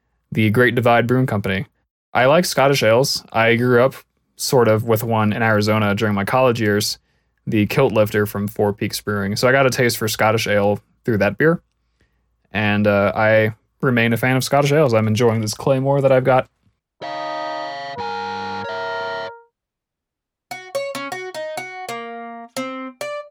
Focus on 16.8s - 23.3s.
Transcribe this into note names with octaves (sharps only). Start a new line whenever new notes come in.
D#4 C#5 F5
G2 A#4 G#5
C#5 E5
F#4
C#5
C#4
F#4
D#4
F#4
A#3
C4
D5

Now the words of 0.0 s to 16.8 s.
the Great Divide Brewing Company. I like Scottish ales. I grew up sort of with one in Arizona during my college years, the Kilt Lifter from Four Peaks Brewing. So I got a taste for Scottish ale through that beer. And uh, I remain a fan of Scottish ales. I'm enjoying this Claymore that I've got.